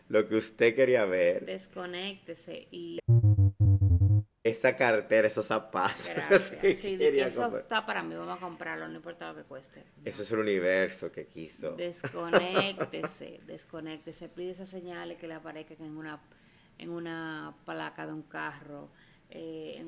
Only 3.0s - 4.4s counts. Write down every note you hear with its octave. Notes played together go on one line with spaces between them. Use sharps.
A#2
G#2
G2
G#2
G2
G2
F2
G2
G#2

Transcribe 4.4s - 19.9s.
Esa cartera, esos zapatos. gracias. que Sí, eso comprar. está para mí, vamos a comprarlo, no importa lo que cueste. Eso es el universo que quiso. Desconéctese, desconéctese, pide esas señales que le aparezcan en una, en una placa de un carro, eh, en